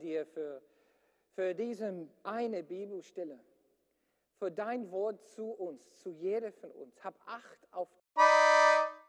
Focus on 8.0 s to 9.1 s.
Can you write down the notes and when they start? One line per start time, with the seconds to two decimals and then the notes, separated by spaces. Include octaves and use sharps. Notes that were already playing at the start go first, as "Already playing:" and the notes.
8.18 D#4 D5 B5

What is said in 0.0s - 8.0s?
dir für, für diese eine Bibelstelle, für dein Wort zu uns, zu jeder von uns. Hab Acht auf